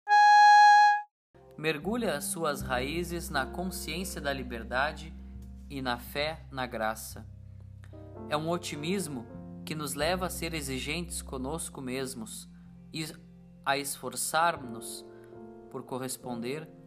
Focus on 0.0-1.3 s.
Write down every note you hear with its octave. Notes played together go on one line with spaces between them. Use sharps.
G#5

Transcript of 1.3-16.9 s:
mergulha as suas raízes na consciência da liberdade e na fé na graça. É um otimismo que nos leva a ser exigentes conosco mesmos e a esforçar-nos por corresponder